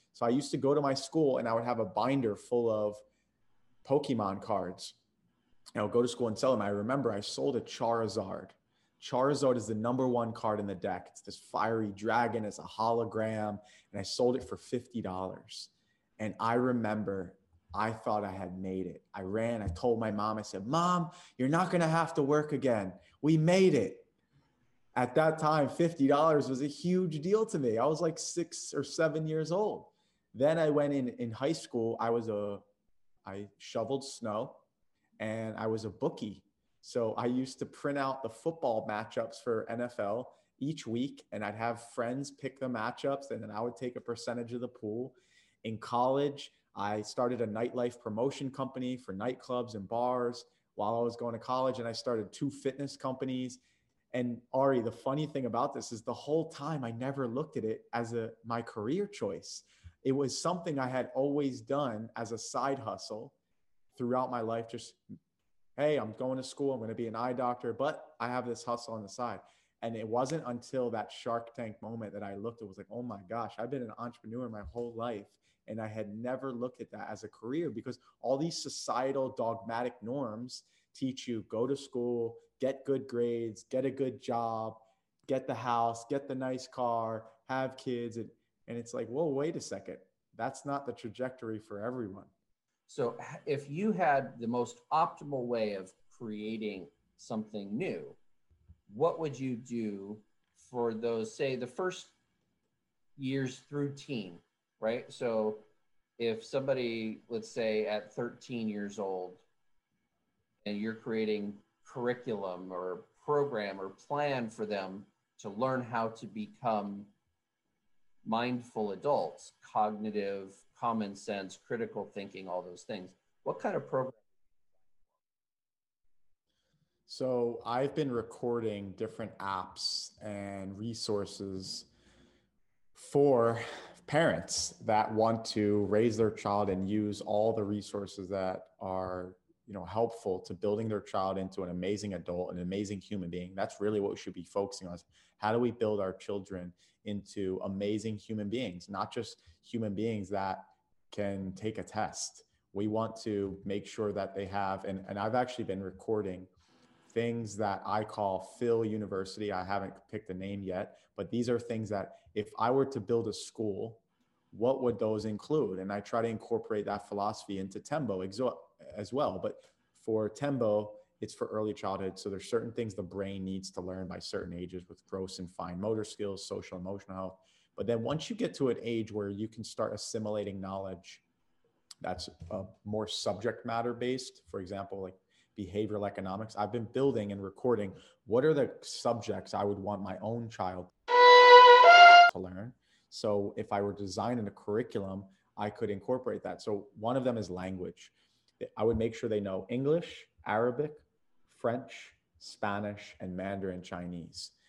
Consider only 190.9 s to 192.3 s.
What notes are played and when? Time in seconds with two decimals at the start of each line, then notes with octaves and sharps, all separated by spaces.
191.13 B4
191.87 F5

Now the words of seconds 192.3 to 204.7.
to learn. So if I were designing a curriculum, I could incorporate that. So one of them is language. I would make sure they know English, Arabic, French, Spanish, and Mandarin Chinese.